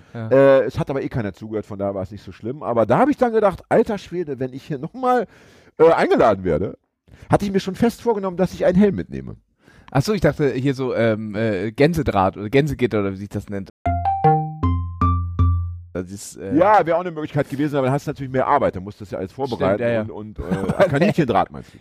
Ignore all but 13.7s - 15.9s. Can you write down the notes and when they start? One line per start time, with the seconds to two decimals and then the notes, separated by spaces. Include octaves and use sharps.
13.86 F2 F5
14.05 G5
14.24 D#3 G5
14.63 F2 C6
15.01 F2 D6
15.39 F2 D6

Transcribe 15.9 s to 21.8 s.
Also dieses, äh, Ja, wäre auch eine Möglichkeit gewesen, aber dann hast du natürlich mehr Arbeit. Dann musst du das ja alles vorbereiten ja, ja. und, und äh, Kaninchendraht meinst du.